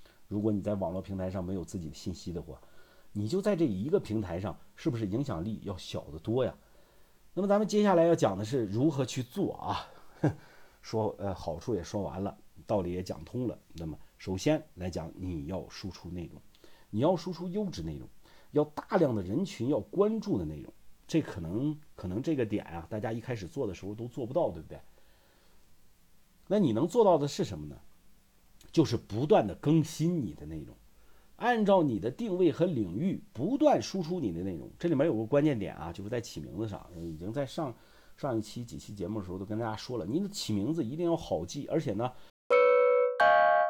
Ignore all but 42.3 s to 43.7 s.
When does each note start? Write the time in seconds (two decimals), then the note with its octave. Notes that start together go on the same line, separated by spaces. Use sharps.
42.51 B4 C#5 E6 C#7
43.20 D#5 F5 G#5 C#6 G6